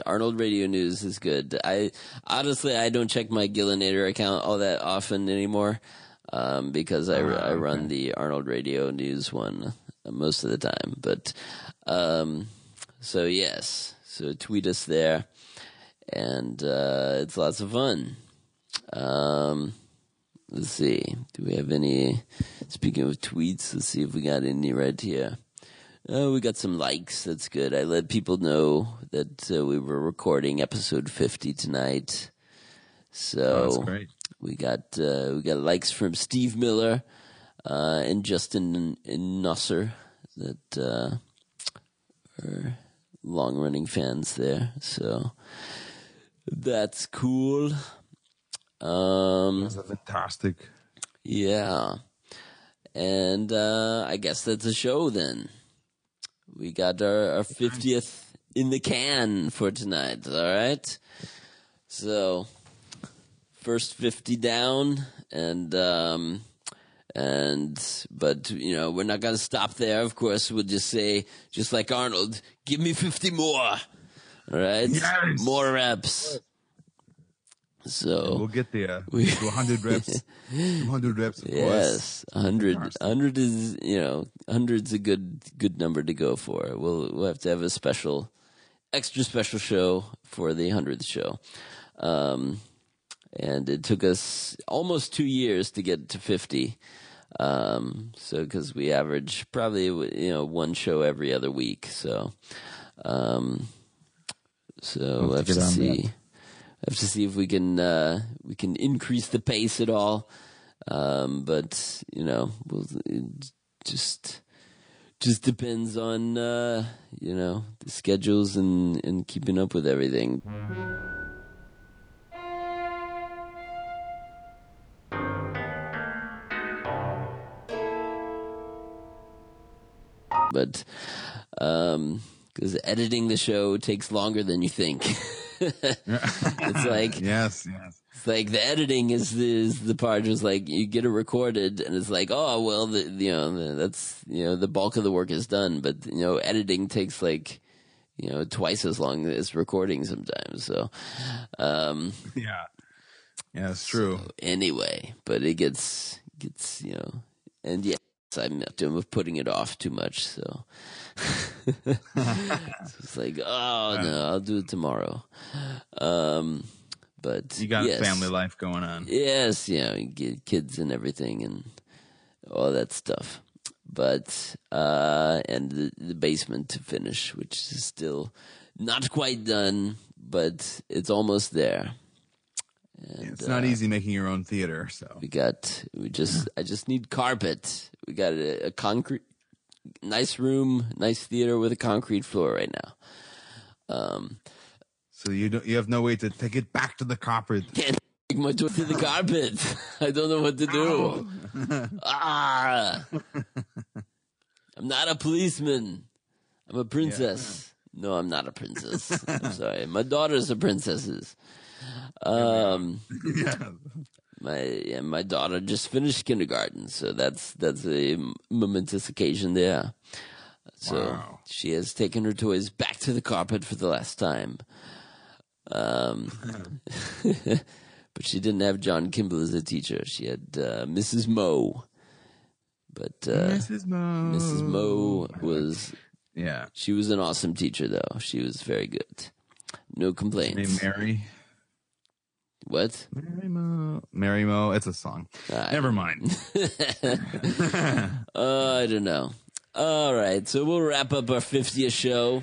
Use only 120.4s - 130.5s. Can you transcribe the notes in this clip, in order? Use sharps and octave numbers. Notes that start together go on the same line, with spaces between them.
G#2
F#3 F#6
D1
F4
F5
G1 D#3 F3 C4
D#2 B3
A3 A#3
G#3 A3 B3 D#4 F#4
C2 G2 B2
A#3 E4 A4
A#5 D#6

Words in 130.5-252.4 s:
But because editing the show takes longer than you think. it's like Yes, yes. it's like the editing is the, is the part was like you get it recorded and it's like oh well the you know the, that's you know the bulk of the work is done but you know editing takes like you know twice as long as recording sometimes so um Yeah. Yeah, it's true. anyway but it gets gets you know and yes I'm I'm putting it off too much so it's like oh no I'll do it tomorrow um but You got yes. family life going on. Yes, you know, you get kids and everything and all that stuff. But, uh, and the, the basement to finish, which is still not quite done, but it's almost there. And, It's not uh, easy making your own theater, so. We got, we just, I just need carpet. We got a, a concrete, nice room, nice theater with a concrete floor right now. Um, So you don't, you have no way to take it back to the carpet. can't take my foot to the carpet. I don't know what to do. ah, I'm not a policeman. I'm a princess. No, I'm not a princess. I'm sorry. My daughters are princesses. Um, yeah. My yeah, my daughter just finished kindergarten, so that's that's a momentous occasion there. So Wow. she has taken her toys back to the carpet for the last time. Um, but she didn't have John Kimble as a teacher. She had uh, Mrs. Moe. But uh, Mrs. Mo. Mrs. Moe was Yeah. she was an awesome teacher, though. She was very good. No complaints. Named Mary. What? Mary Mo. Mary Mo. It's a song. I- Never mind. Uh, I don't know. All right, so we'll wrap up our 50th show